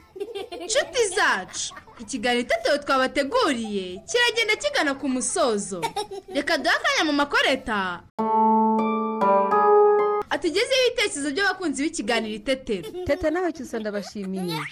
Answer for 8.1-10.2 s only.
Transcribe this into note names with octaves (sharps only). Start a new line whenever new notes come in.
A3
D6
G3
G#4
C6